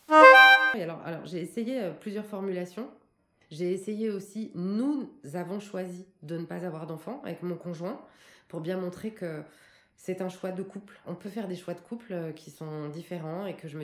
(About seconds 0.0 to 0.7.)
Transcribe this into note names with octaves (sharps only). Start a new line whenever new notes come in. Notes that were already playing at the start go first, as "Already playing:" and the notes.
D#4
C5
G5